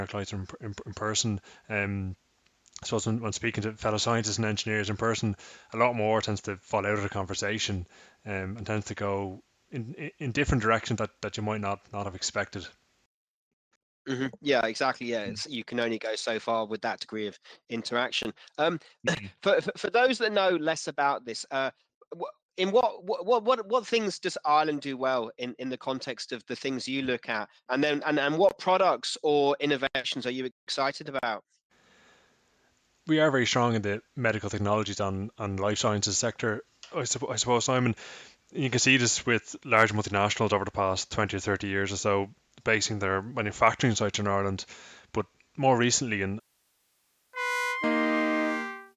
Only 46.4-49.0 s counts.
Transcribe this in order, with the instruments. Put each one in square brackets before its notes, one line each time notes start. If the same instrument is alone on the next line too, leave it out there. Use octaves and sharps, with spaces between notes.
[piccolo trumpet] B4 [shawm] C6
[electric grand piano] A#3 [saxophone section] D#4 [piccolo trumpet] G4